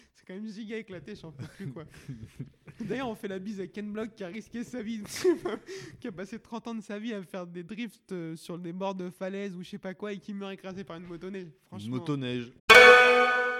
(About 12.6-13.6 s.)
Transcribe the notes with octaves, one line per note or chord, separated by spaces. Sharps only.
A3
B3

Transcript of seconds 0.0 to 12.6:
C'est quand même giga éclaté, j'en peux plus quoi. D'ailleurs on fait la bise à Ken Block qui a risqué sa vie, qui a passé 30 ans de sa vie à faire des drifts euh, sur des bords de falaise ou je sais pas quoi et qui meurt écrasé par une motoneige. Une motoneige.